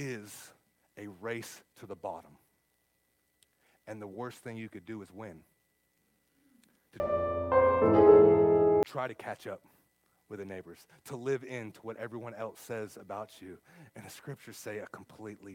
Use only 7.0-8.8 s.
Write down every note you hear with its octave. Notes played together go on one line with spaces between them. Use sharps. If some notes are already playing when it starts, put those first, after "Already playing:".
Already playing: F2 D5
C5
G#2 E3 A4
G#4
A4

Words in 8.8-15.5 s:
try to catch up with the neighbors, to live into what everyone else says about you. And the scriptures say a completely